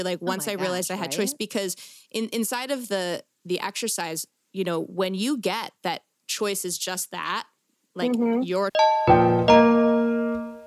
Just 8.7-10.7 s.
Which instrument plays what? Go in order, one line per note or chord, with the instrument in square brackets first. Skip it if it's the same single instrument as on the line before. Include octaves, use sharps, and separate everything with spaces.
[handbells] D#5 A5
[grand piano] A#2 F3 G5 [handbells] B4
[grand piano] A#3 [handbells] D#5 A#5